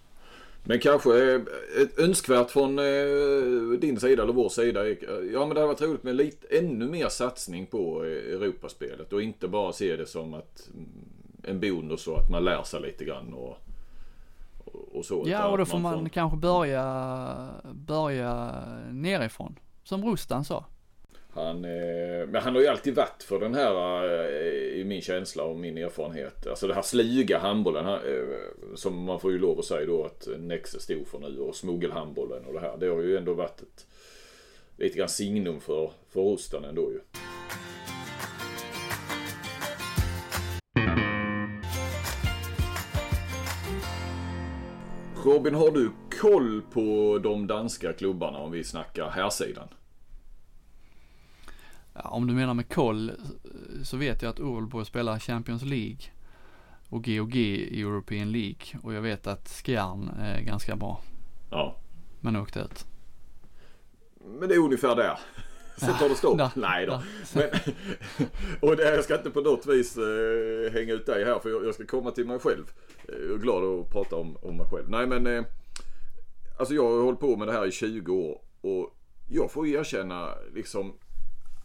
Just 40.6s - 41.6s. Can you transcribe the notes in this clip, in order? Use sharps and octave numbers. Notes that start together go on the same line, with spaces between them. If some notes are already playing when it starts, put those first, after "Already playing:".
A2
E2
G#2